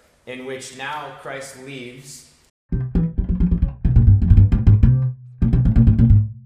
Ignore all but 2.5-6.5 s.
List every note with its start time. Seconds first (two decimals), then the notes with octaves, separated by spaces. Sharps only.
2.72 C3
2.95 E3
3.18 G3
3.29 F3
3.40 F3
3.51 E3
3.62 C#3
3.85 C3
3.96 A#2
4.07 G2
4.22 F2
4.30 G#2
4.37 G2
4.52 G#2
4.67 G#2
4.83 C3
5.42 A#2
5.53 C3
5.65 G#2
5.76 A#2
5.87 G#2
5.99 A#2
6.10 G#2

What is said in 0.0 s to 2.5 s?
in which now Christ leaves